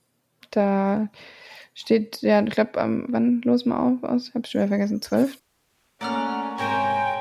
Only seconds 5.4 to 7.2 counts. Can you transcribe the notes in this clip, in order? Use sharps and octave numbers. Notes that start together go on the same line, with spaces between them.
A3 A#3 C#4 D5 F#5 A#5 F6
G#2 C3 A#4 C5 C#5 G5 G#5